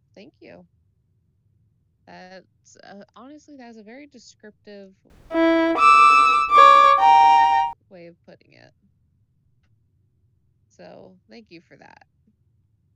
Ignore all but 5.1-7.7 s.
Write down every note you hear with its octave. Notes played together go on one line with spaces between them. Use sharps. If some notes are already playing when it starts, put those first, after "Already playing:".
E4
D6 E6
C#5 D6
G5 A#5